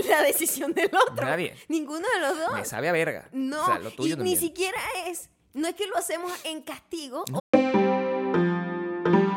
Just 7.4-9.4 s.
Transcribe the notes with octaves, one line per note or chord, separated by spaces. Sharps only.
C4
G3
F3
F3
G3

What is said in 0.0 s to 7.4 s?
la decisión del otro. Nadie. Ninguno de los dos. Me sabe a verga. No, O sea, lo tuyo y ni siquiera es. No es que lo hacemos en castigo No.